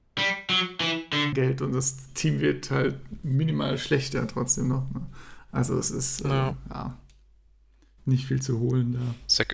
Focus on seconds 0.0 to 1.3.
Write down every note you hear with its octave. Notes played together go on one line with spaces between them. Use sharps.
G3
F#3
E3
D3